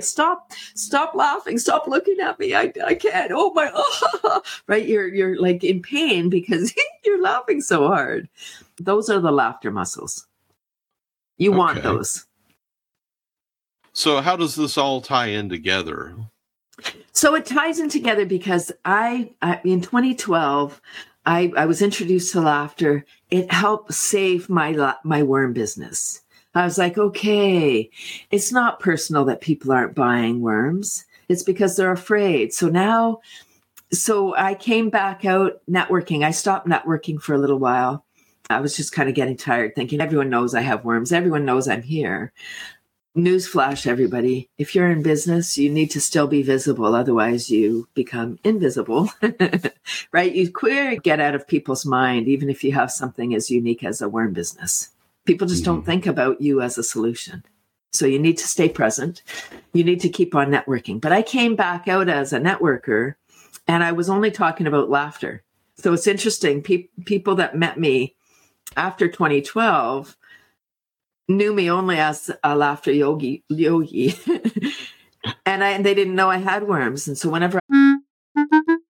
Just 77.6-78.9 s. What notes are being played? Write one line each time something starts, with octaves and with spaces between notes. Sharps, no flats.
C#4
D4
D#4
E4